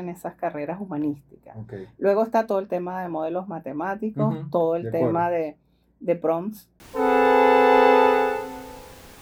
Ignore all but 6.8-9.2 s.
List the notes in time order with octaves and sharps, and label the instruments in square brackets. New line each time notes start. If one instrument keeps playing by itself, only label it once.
[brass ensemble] C4 G#4 A4 B4 F#5 A5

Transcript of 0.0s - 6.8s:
en esas carreras humanísticas. Luego está todo el tema de modelos matemáticos, todo el tema de, de, prompts,